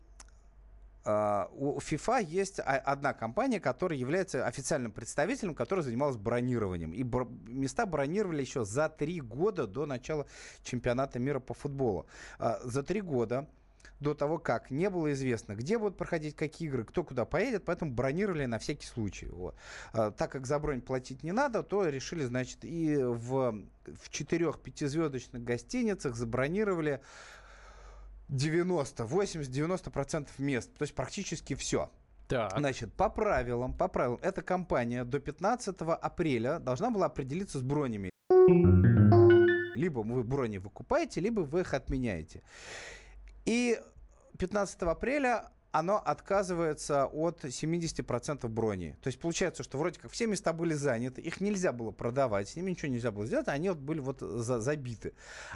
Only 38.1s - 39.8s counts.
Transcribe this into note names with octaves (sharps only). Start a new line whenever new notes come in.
F#4
F3
F#2
A#2
G#2
F4
F#6
A6